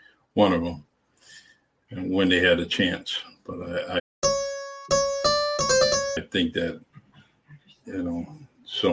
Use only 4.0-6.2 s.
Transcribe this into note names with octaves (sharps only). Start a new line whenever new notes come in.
C#5
C#5
D5
C#5
C5
D5
C#5